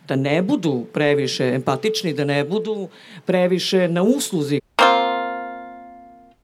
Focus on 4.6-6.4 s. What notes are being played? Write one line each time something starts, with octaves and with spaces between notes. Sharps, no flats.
A#3 C4 F4